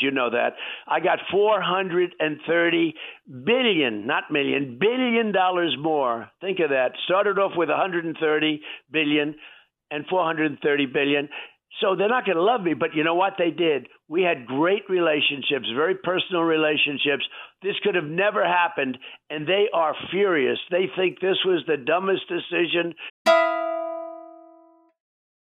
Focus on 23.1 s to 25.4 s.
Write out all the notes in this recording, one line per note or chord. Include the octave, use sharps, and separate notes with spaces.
E4 E5 F5 D#6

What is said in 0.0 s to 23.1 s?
You know that. I got 430 billion, not million, billion dollars more. Think of that. Started off with $130 billion and $430 billion. So they're not going to love me, but you know what they did? We had great relationships, very personal relationships. This could have never happened, and they are furious. They think this was the dumbest decision.